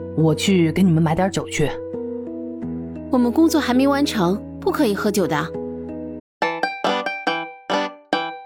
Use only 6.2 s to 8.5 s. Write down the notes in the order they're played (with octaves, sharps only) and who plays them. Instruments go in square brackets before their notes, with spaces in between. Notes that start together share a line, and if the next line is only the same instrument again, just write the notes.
[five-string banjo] E3 A5
G5
G3 B3 D4 E5
G5
E3 G5
G3 B3 D4
E3 G5